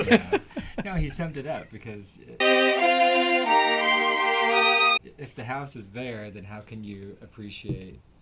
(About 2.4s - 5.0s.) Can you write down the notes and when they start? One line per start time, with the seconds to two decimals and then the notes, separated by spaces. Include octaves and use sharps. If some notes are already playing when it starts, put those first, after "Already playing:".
Already playing: C4 G4 D#5
2.76 C4 F4 F5
3.11 F5
3.46 A#3 D#4 G4 A#5
3.81 C6
4.17 A#3 G4
4.52 D#6